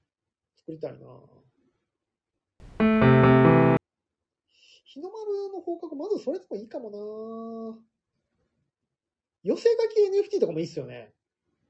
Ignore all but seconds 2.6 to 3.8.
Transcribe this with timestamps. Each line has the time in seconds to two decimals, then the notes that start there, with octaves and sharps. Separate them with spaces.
2.80 A3
3.02 C3
3.23 C3
3.45 E3